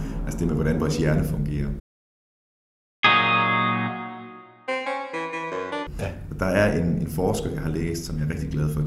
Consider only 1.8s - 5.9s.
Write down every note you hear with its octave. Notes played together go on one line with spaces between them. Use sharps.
A#2 F#3 D#4 G#4
C4
C#4
E3
E3
F#2
D4